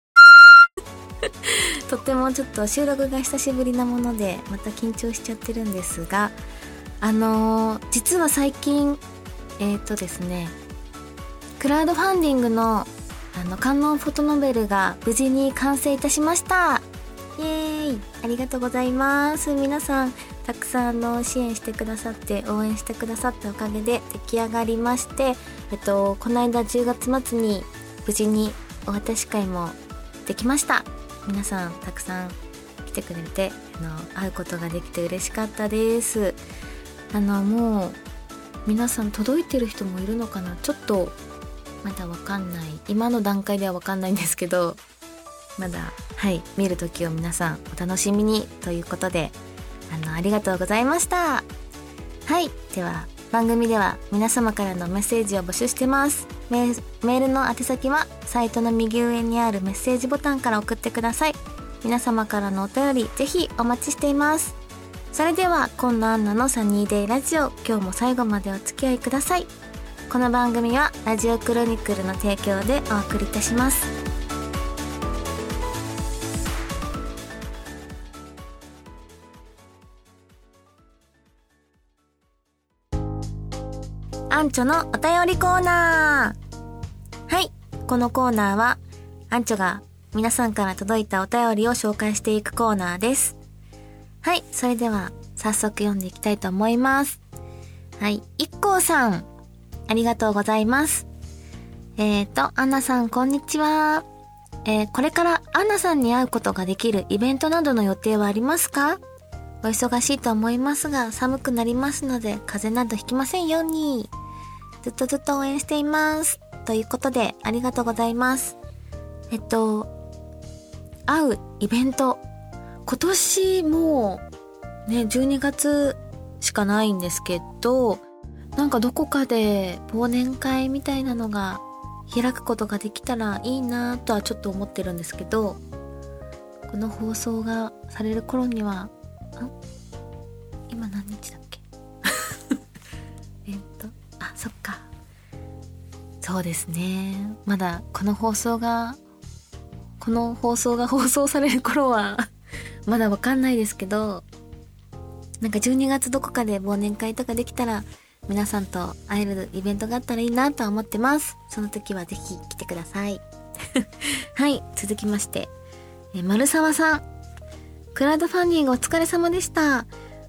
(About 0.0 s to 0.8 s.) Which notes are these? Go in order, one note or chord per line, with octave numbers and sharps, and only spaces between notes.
F6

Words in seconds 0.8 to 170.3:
とってもちょっと収録が久しぶりなものでまた緊張しちゃってるんですがあのー、実は最近えっ、ー、とですねクラウドファンディングのあの観音フォトノベルが無事に完成いたしました。イエーイ。ありがとうございます。皆さんたくさんの支援してくださって応援してくださったおかげで出来上がりまして えっとこの間10月末に 無事にお渡し会もできました。皆さんたくさん来てくれてあの会うことができて嬉しかったです。あのもう皆さん届いてる人もいるのかな？ちょっとまだわかんない。今の段階ではわかんないんですけどまだはい見る時を皆さんお楽しみにということであのありがとうございました。はいでは番組では皆様からのメッセージを募集してます。メールの宛先はサイトの右上にあるメッセージボタンから送ってください。皆様からのお便りぜひお待ちしています。それでは今野アンナのサニーデイラジオ。今日も最後までお付き合いください。この番組はラジオクロニクルの提供でお送りいたします。アンチョのお便りコーナー。このコーナーは、アンチョが皆さんから届いたお便りを紹介していくコーナーです。はい。それでは、早速読んでいきたいと思います。はい。一光さん。ありがとうございます。えーと、アンナさん、こんにちは。えー、これからアンナさんに会うことができるイベントなどの予定はありますか？お忙しいと思いますが、寒くなりますので、風邪などひきませんように。ずっとずっと応援しています。ということで、ありがとうございます。えっと、会うイベント。今年も う、ね、12月 しかないんですけど、なんかどこかで忘年会みたいなのが開くことができたらいいなとはちょっと思ってるんですけど、この放送がされる頃には、あ今何日だっけ？えっと、あ、そっか。そうですね。まだこの放送が、この放送が 放送される頃はまだわかんないですけど、なんか12月どこかで忘年会とかできたら、皆さんと会えるイベントがあったらいいなとは思ってます。その時はぜひ来てください。はい、続きまして。え、丸沢さん。クラウドファンディングお疲れ様でした。